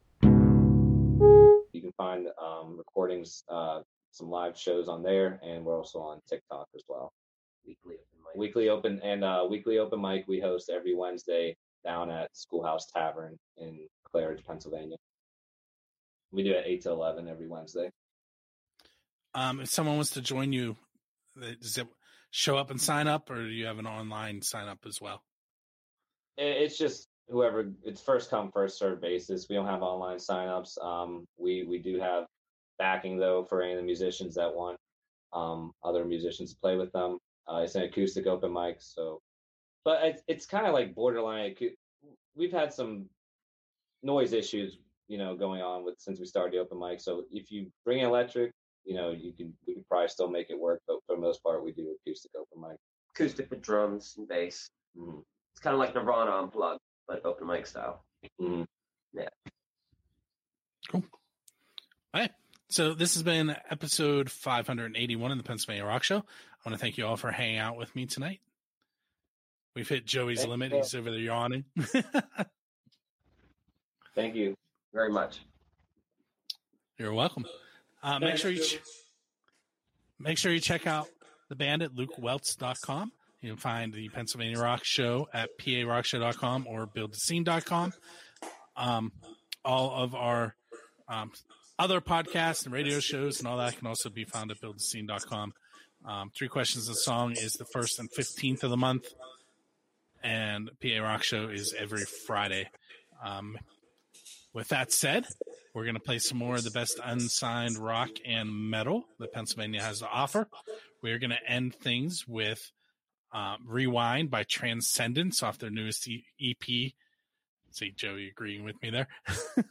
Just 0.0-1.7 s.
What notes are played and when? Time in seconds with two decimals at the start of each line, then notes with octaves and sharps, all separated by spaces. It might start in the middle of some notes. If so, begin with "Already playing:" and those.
0.23 C#2 G#2 B2
1.21 G#4